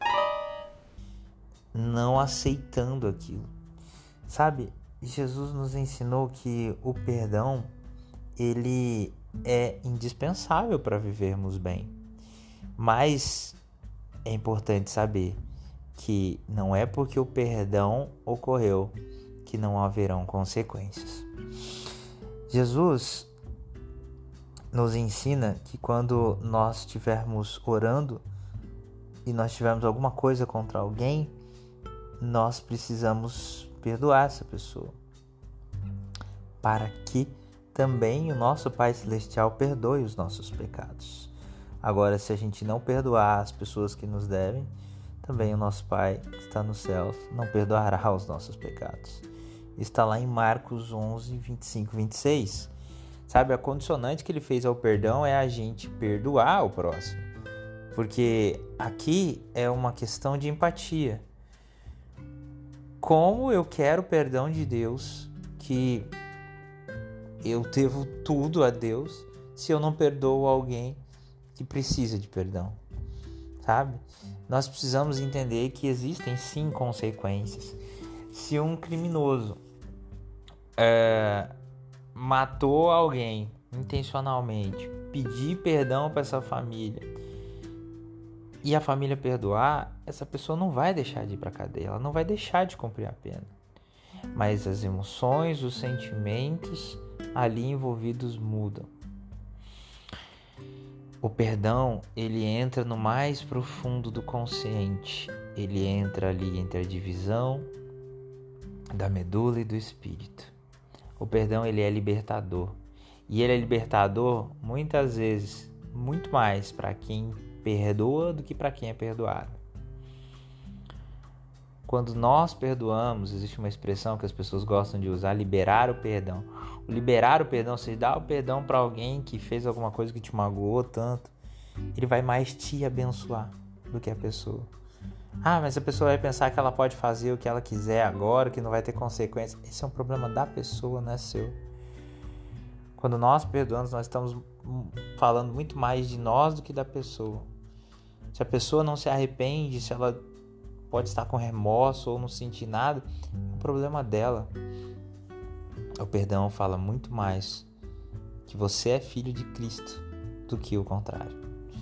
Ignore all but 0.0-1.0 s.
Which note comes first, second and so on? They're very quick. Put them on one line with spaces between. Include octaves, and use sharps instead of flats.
G#5 A#5 B5 D5 D#5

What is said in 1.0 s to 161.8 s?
não aceitando aquilo. Sabe, Jesus nos ensinou que o perdão ele é indispensável para vivermos bem. Mas é importante saber que não é porque o perdão ocorreu que não haverão consequências. Jesus nos ensina que quando nós estivermos orando e nós tivermos alguma coisa contra alguém, nós precisamos perdoar essa pessoa para que também o nosso Pai Celestial perdoe os nossos pecados. Agora, se a gente não perdoar as pessoas que nos devem, também o nosso Pai que está no céu não perdoará os nossos pecados. Está lá em Marcos 11, 25, 26. Sabe, a condicionante que ele fez ao perdão é a gente perdoar o próximo. Porque aqui é uma questão de empatia. Como eu quero perdão de Deus que eu devo tudo a Deus se eu não perdoo alguém que precisa de perdão, sabe? Nós precisamos entender que existem sim consequências. Se um criminoso é, matou alguém intencionalmente, pedir perdão para essa família e a família perdoar, essa pessoa não vai deixar de ir para cadeia, ela não vai deixar de cumprir a pena. Mas as emoções, os sentimentos ali envolvidos mudam. O perdão, ele entra no mais profundo do consciente. Ele entra ali entre a divisão da medula e do espírito. O perdão, ele é libertador. E ele é libertador muitas vezes muito mais para quem perdoa do que para quem é perdoado. Quando nós perdoamos, existe uma expressão que as pessoas gostam de usar, liberar o perdão. O liberar o perdão, você dá o perdão para alguém que fez alguma coisa que te magoou tanto, ele vai mais te abençoar do que a pessoa. Ah, mas a pessoa vai pensar que ela pode fazer o que ela quiser agora, que não vai ter consequências. Esse é um problema da pessoa, não é seu. Quando nós perdoamos, nós estamos falando muito mais de nós do que da pessoa. Se a pessoa não se arrepende, se ela pode estar com remorso ou não sentir nada, é um problema dela. O perdão fala muito mais que você é filho de Cristo do que o contrário.